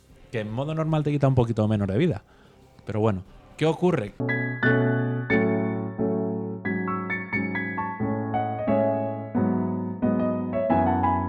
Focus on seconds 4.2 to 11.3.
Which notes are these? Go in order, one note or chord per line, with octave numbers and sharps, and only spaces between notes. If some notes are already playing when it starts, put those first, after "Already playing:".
Already playing: B2 A3 C#4
G#6 B6
B2 A3 C#4 F#6 A6
A2 F#3 A3 C#4 A6 C#7
A2 F#3 A3 C#4
G#2 F#3 C#4 G#6 B6
C#6 E6
A6 C#7
G#2 F#3 C#4 A6 C#7
G#6 B6
A5 C#6
A2 G#3 C#4
D#5 F#5
D#5
A2 G#3 C#4 C#5 E5
G#2 F#3 B3
G#2 F#3 B3 D#5
D#5
C#5 E5
F#2 E3 B3 E5 G#5
F#5 A5
G#5 B5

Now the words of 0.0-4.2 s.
Que en modo normal te quita un poquito menos de vida. Pero bueno, ¿qué ocurre?